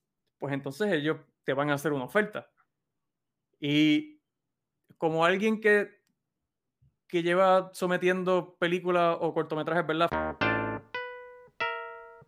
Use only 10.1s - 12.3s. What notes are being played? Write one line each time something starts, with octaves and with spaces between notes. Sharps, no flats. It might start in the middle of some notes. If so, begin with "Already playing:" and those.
D#2 D#3
A1 D4 F4 G5 A5
B4
A#4 E5